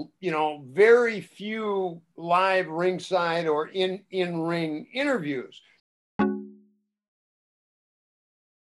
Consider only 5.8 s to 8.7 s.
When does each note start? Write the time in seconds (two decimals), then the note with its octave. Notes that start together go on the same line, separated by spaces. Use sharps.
6.19 G#3 C#4 F#4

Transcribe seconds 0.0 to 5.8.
you know, very few live ringside or in in ring interviews.